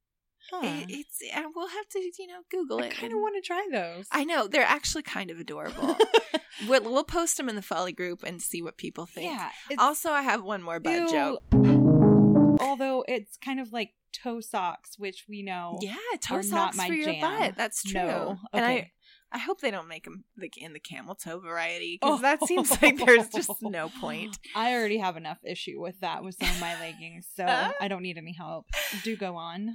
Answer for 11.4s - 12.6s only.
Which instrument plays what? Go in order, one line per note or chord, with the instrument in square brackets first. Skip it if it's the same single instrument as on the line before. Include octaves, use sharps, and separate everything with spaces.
[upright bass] C3 [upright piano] G#3
[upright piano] D4
D#3
G#3
G#3
D4